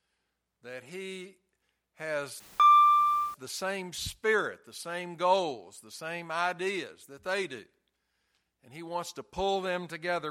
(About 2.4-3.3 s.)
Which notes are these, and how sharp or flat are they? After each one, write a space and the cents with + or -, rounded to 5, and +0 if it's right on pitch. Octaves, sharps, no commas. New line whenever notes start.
D6 +10